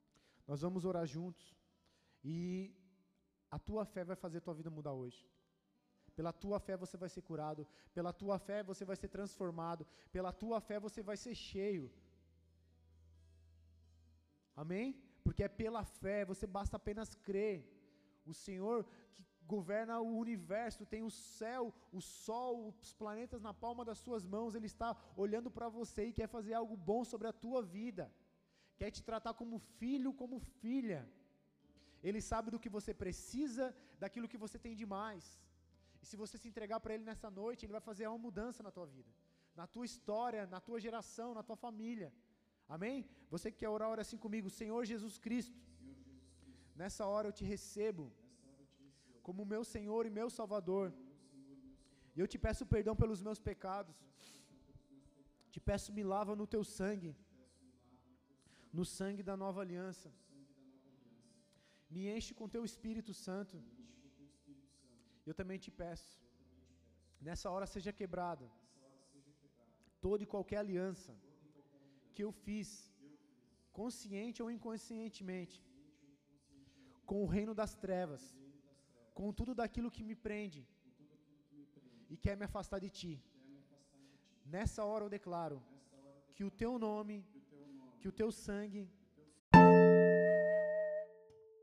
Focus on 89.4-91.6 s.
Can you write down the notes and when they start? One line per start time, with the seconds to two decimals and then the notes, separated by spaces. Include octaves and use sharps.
89.54 F3 C4 A4 D#5 A5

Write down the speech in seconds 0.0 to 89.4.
Nós vamos orar juntos. E a tua fé vai fazer a tua vida mudar hoje. Pela tua fé você vai ser curado. Pela tua fé você vai ser transformado. Pela tua fé você vai ser cheio. Amém? Porque é pela fé, você basta apenas crer. O Senhor que governa o universo, tem o céu, o sol, os planetas na palma das suas mãos, Ele está olhando para você e quer fazer algo bom sobre a tua vida, quer te tratar como filho, como filha. Ele sabe do que você precisa, daquilo que você tem de mais. E se você se entregar para Ele nessa noite, Ele vai fazer uma mudança na tua vida, na tua história, na tua geração, na tua família. Amém? Você que quer orar, ora assim comigo, Senhor Jesus Cristo. Nessa hora eu te recebo como meu Senhor e meu Salvador. E eu te peço perdão pelos meus pecados. Te peço, me lava no teu sangue, no sangue da nova aliança. Me enche com teu Espírito Santo. Eu também te peço, nessa hora seja quebrada toda e qualquer aliança que eu fiz, consciente ou inconscientemente, com o reino das trevas, com tudo daquilo que me prende e quer me afastar de ti. Nessa hora eu declaro que o teu nome, que o teu sangue